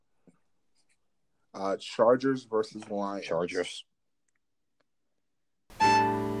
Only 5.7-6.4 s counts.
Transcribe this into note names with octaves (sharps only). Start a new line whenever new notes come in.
A2 G3 D4 A5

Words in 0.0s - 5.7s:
Uh, Chargers versus Lions. chargers